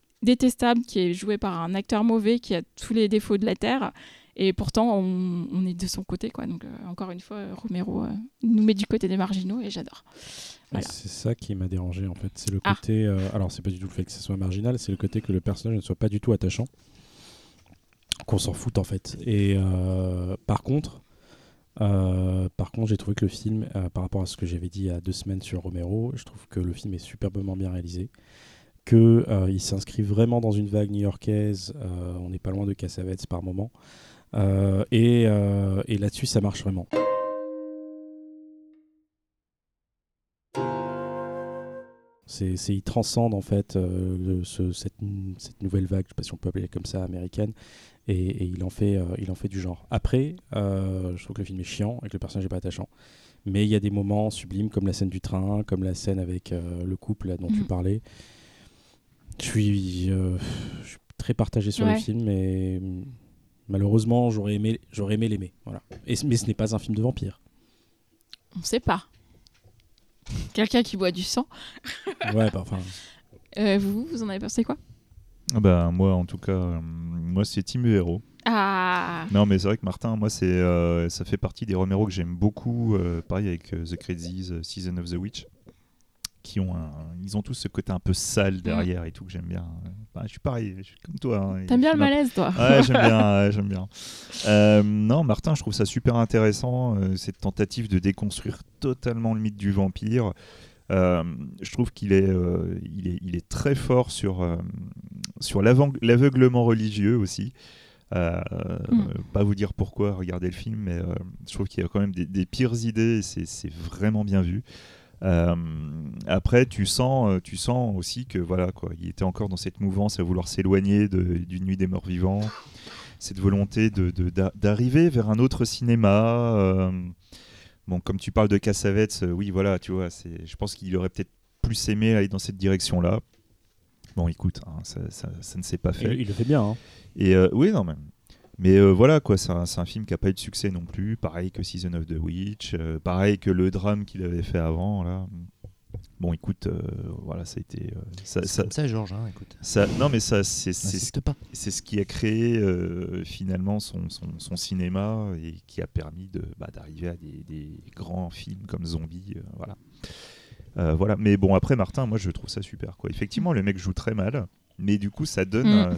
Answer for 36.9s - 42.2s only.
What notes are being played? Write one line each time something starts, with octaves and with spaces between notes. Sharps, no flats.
D#4 C5
G1 E4 F4 A#4 C5 G#5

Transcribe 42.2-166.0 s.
C'est, il transcende en fait euh, le- ce- cette, cette nouvelle vague, je sais pas si on peut appeler comme ça, américaine, et, et il, en fait, il en fait du genre. Après, je trouve que le film est chiant et que le personnage n'est pas attachant. Mais il y a des moments sublimes comme la scène du train, comme la scène avec le couple là, dont tu Mhm. parlais. Je suis, je suis très partagé sur le film et mm, malheureusement j'aurais aimé, j'aurais aimé l'aimer. Voilà. Et, mais ce n'est pas un film de vampire. On ne sait pas. Quelqu'un qui boit du sang. Ouais, bah, enfin, Euh, vous, vous en avez pensé quoi? Ah bah, moi, en tout cas, euh, moi, c'est Team Héros. Ah Non, mais c'est vrai que Martin, moi, c'est, euh, ça fait partie des Romero que j'aime beaucoup. euh, pareil avec euh, The Crazies, euh, Season of the Witch, qui ont un, ils ont tous ce côté un peu sale derrière et tout que j'aime bien. Bah, je suis pareil, je suis comme toi. hein, T'aimes bien le malaise, toi Ouais, j'aime bien, ouais, j'aime bien. Euh, non, Martin, je trouve ça super intéressant, euh, cette tentative de déconstruire totalement le mythe du vampire. Euh, je trouve qu'il est, euh, il est, il est très fort sur, euh, sur l'aveuglement religieux aussi. Euh, Mm. Pas vous dire pourquoi, regardez le film, mais euh, je trouve qu'il y a quand même des, des pires idées et c'est c'est vraiment bien vu. Euh, après, tu sens, euh, tu sens aussi que voilà quoi, il était encore dans cette mouvance à vouloir s'éloigner de- d'une nuit des morts vivants, cette volonté de- de- d'arriver vers un autre cinéma. euh, bon, comme tu parles de Cassavetes, oui, voilà, tu vois, c'est, je pense qu'il aurait peut-être plus aimé aller dans cette direction-là. Bon, écoute, hein, ça, ça- ça ne s'est pas fait. il, il le fait bien. hein. Et euh, oui, non, mais, mais euh, voilà, quoi, c'est un, un film qui n'a pas eu de succès non plus. Pareil que Season of the Witch, euh, pareil que le drame qu'il avait fait avant. Là. Bon, écoute, euh, voilà, ça a été. ça, C'est ça- comme ça, Georges, hein, écoute. ça- non, mais ça, c'est c'est ce, qui a créé finalement son, son, son cinéma et qui a permis de, bah, d'arriver à des, des grands films comme Zombie. voilà. Voilà. Mais bon, après, Martin, moi, je trouve ça super. Quoi. Effectivement, le mec joue très mal. Mais du coup, ça donne, Mm.